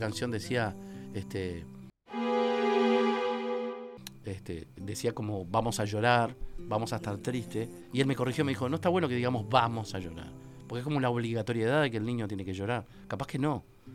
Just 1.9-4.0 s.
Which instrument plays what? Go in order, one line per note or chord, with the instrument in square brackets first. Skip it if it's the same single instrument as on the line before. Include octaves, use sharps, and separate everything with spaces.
[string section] A#3 G4 G#4 B4